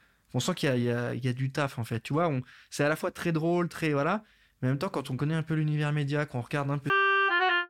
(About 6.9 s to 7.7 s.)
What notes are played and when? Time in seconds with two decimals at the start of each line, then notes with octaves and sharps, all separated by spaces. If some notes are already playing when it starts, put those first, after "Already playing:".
Already playing: G4
7.30 F4
7.40 F#4
7.49 F4